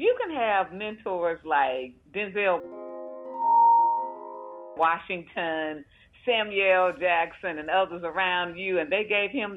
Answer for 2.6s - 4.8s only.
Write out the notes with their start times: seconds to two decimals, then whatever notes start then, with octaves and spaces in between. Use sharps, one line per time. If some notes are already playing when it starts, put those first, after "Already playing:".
Already playing: C4 F4
2.71 G#3
2.88 G#3
3.07 F4
3.24 C4 B5
3.34 A#5
3.42 G#3 A5
3.50 A#5
3.61 G#3
3.78 F4
3.97 C4 B5
4.15 G#3
4.34 G#3
4.51 F4